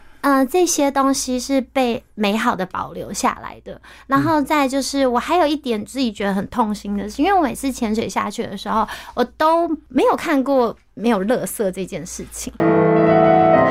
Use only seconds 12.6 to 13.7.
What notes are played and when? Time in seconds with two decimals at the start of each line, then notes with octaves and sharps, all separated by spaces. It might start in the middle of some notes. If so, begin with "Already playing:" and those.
Already playing: G2 E3 A3 D#5
12.96 E5
13.07 E5
13.10 F#5
13.24 F#5
13.39 E5
13.53 C3 D#5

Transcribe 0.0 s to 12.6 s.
嗯，这些东西是被美好的保留下来的。然后再就是，我还有一点自己觉得很痛心的是，因为我每次潜水下去的时候，我都没有看过没有垃圾这件事情。